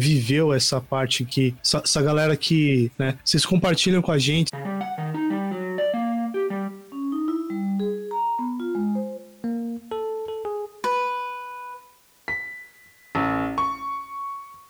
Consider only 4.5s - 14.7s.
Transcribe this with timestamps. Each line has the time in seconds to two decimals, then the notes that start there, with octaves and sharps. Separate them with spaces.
4.53 C#3
4.65 G3
4.81 F#5
4.98 D#3
5.14 D#4
5.30 G3
5.51 F#3
5.78 D5
5.94 A#3
6.34 G4
6.50 G3
6.92 C#4
7.12 D#4
7.28 E4
7.50 G3
7.80 G#4
8.11 A#5
8.39 B3
8.60 F4
8.75 G#3
8.95 C5
9.44 A#3
9.91 A4
10.28 A4
10.45 G#4
10.84 B4
12.28 B6
13.15 A1
13.58 C#6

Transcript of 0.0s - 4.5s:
viveu essa parte que. Essa, essa galera que, né? Vocês compartilham com a gente,